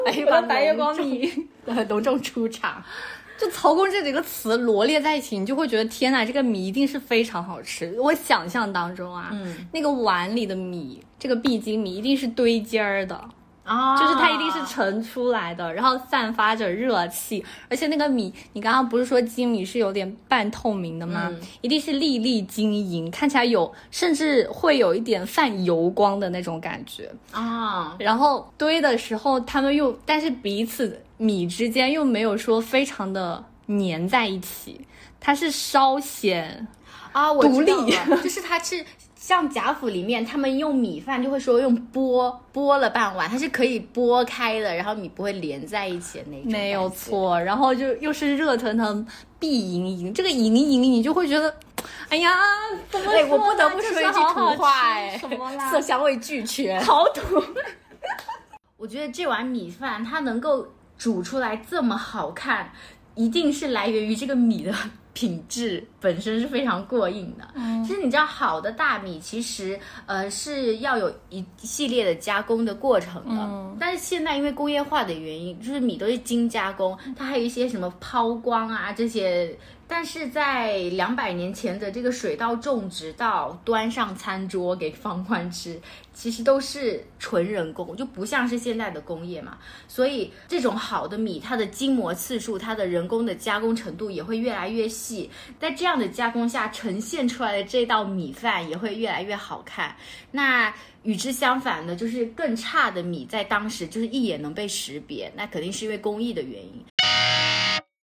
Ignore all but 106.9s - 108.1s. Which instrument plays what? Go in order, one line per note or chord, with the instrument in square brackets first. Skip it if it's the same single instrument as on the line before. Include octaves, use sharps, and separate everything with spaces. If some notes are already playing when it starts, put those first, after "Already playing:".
[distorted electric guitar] D#4 F#5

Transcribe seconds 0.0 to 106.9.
白月光米，隆重出场。就曹公这几个词罗列在一起，你就会觉得天哪，这个米一定是非常好吃。我想象当中啊，嗯，那个碗里的米，这个碧金米一定是堆尖儿的啊，就是它一定是盛出来的，然后散发着热气，而且那个米，你刚刚不是说金米是有点半透明的吗？一定是粒粒晶莹，看起来有甚至会有一点泛油光的那种感觉啊。然后堆的时候，他们又但是彼此。米之间又没有说非常的粘在一起，它是稍显啊独立，就是它是像贾府里面他们用米饭就会说用拨拨了半碗，它是可以拨开的，然后米不会连在一起的那种。没有错，然后就又是热腾腾、碧莹莹，这个莹莹你就会觉得，哎呀，怎么我不得不说一句土话哎，什么啦？色香味俱全， 好土。我觉得这碗米饭它能够。煮出来这么好看，一定是来源于这个米的品质本身是非常过硬的。嗯，其实你知道，好的大米其实呃是要有一系列的加工的过程的。嗯，但是现在因为工业化的原因，就是米都是精加工，它还有一些什么抛光啊这些。但是在两百年前的这个水稻种植到端上餐桌给方官吃，其实都是纯人工，就不像是现在的工业嘛。所以这种好的米，它的筋膜次数、它的人工的加工程度也会越来越细。在这样的加工下呈现出来的这道米饭也会越来越好看。那与之相反的，就是更差的米，在当时就是一眼能被识别，那肯定是因为工艺的原因。